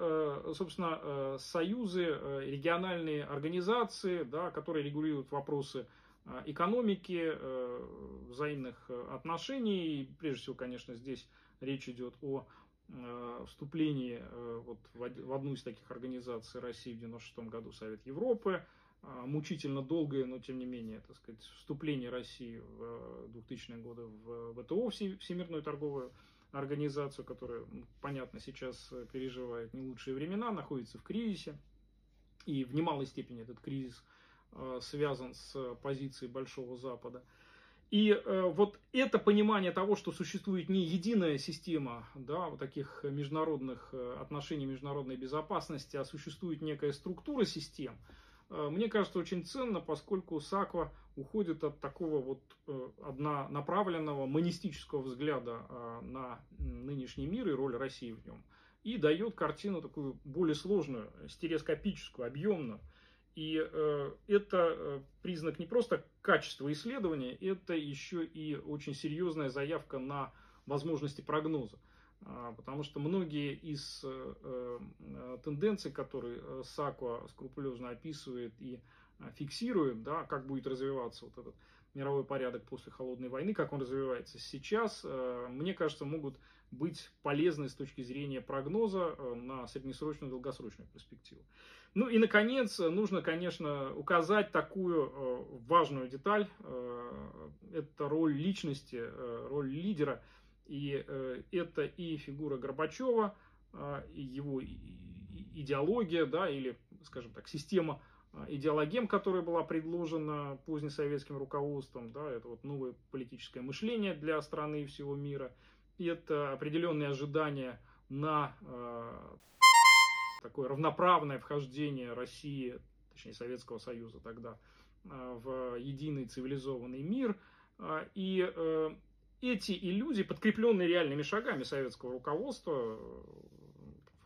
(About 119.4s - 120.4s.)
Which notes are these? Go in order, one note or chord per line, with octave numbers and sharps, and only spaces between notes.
C6
A#5
C6